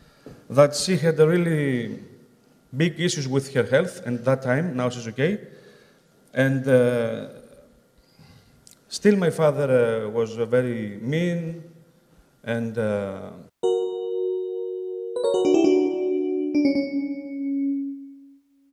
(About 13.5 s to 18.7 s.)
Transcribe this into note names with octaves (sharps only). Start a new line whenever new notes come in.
F#4 A#4
B4
A#4 C#5
F#4 A#4
D4 F#4
E4 G4
D4 F#4
D4
C#4
C#4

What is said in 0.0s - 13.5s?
That she had really big issues with her health, and that time now she's okay. And uh, still, my father uh, was uh, very mean, and uh,